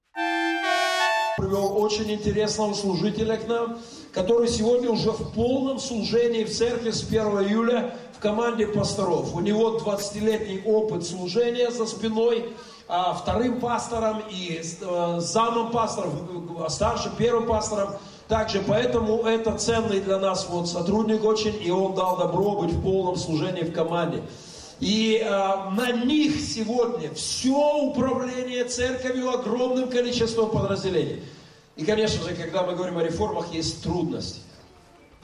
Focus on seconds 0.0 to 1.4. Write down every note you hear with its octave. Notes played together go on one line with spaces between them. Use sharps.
E4 F5 G5 A5
F#4 E5
A5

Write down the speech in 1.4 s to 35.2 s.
привел очень интересного служителя к нам, который сегодня уже в полном служении в церкви с 1 июля в команде пасторов. У него 20-летний опыт служения за спиной, а вторым пастором и э, замом пастором, старшим первым пастором Также поэтому это ценный для нас вот сотрудник очень, и он дал добро быть в полном служении в команде. И э, на них сегодня все управление церковью огромным количеством подразделений. И, конечно же, когда мы говорим о реформах, есть трудности.